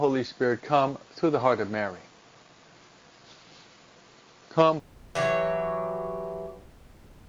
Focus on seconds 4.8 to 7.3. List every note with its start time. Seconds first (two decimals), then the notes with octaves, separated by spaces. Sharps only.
5.15 E3 F#3 G4 C#5